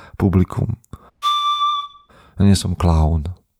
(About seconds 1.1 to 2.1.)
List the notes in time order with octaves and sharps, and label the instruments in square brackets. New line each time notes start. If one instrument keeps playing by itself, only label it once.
[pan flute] D6